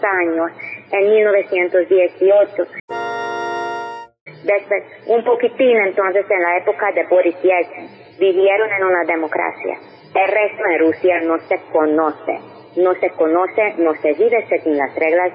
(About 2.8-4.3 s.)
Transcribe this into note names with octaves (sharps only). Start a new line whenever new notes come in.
C#2 A#2 F5 A#5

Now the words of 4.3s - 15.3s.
después un poquitín entonces en la época de Boris Yeltsin, vivieron en una democracia. El resto de Rusia no se conoce, no se conoce, no se vive según las reglas